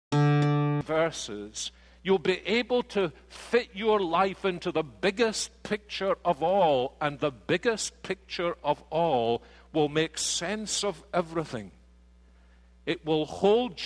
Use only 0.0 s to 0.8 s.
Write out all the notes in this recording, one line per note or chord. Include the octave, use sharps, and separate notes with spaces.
D3
D5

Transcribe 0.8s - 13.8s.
verses, you'll be able to fit your life into the biggest picture of all, and the biggest picture of all will make sense of everything. It will hold